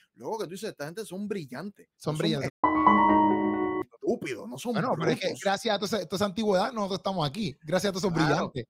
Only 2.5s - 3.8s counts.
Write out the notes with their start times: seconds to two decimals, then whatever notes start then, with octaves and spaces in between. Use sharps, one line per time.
2.64 D#4 B5
2.75 C#6
2.86 G#3 B5
2.98 A#5
3.09 D#4 A#5
3.31 F#4
3.54 F#4